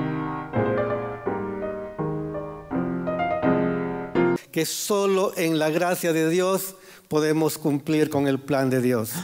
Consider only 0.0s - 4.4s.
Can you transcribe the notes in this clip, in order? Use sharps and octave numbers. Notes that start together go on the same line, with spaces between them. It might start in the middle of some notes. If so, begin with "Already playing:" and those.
Already playing: C2 C3 D#3 A#4
C2 A#2 G#3 C5
C5
D5
D5
G#2 G3 A#3
D#5
D#2 D#3 G#3
D5
C2 C3 F3
D#5
F5
D#5
C2 C3 F3 G#3 D#5
C3 F3 A#3 F4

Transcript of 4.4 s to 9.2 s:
que solo en la gracia de Dios podemos cumplir con el plan de Dios.